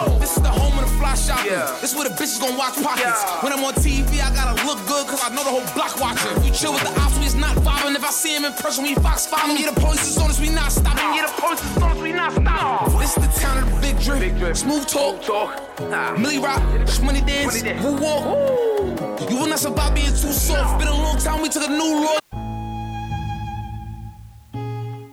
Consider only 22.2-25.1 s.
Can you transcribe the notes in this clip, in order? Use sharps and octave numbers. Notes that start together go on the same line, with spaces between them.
A1 A2 G#5
D2 G#2 D#3
A#2 C#4 G#4